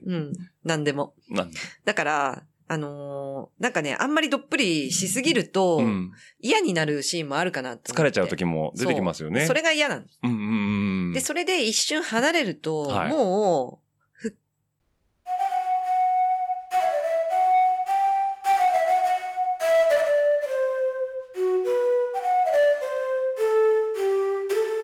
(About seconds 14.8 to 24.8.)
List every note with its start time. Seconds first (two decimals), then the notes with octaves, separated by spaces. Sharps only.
15.27 F#5
15.38 G5
15.50 F#5
15.85 F#5
16.72 F#5
16.81 E5
16.92 D5
17.02 E5
17.30 F#5
17.88 G5
18.46 G5
18.59 F#5
18.73 E5
18.87 F#5
19.04 F#5
19.62 E5
19.90 D5
19.98 E5
20.05 D5
20.42 D5
20.48 C5
21.36 F#4
21.64 B4
22.14 G5
22.22 F#5
22.45 E5
22.52 D5
22.81 C5
23.38 A4
23.96 G4
24.50 G4
24.55 A4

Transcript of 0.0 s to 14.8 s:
うん。なんでも。なんだから、あのーなんかね、あんまりどっぷりしすぎると、うん嫌になるシーンもあるかな疲れちゃう時も出てきますよね。それが嫌なの。うんうんうん。で、それで一瞬離れると、はいもう、復